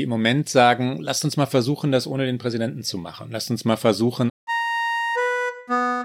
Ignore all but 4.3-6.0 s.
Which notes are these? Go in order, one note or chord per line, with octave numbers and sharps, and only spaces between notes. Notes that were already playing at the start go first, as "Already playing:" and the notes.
A#5
B4
B3